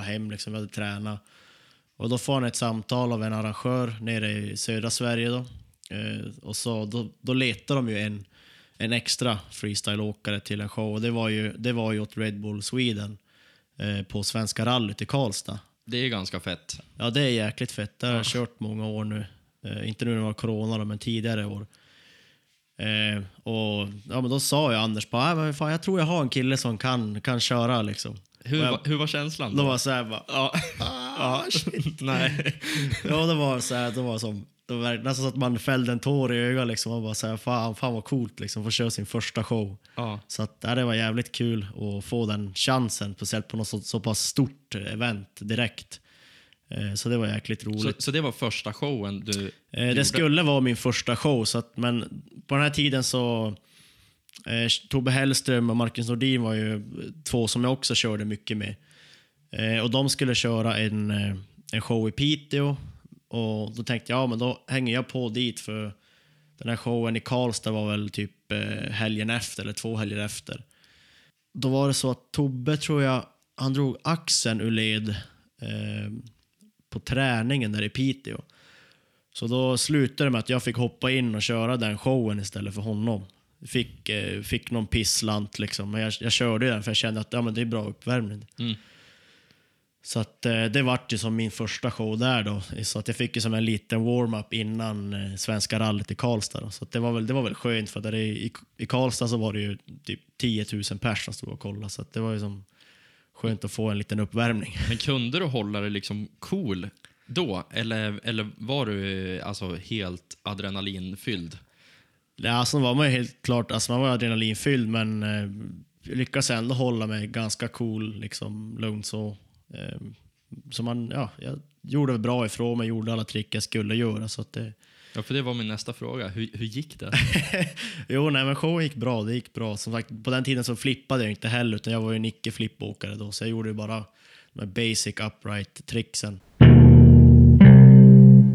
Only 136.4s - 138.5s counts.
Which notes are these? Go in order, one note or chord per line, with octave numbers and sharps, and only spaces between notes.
D#2 B2 D#3
C3 G3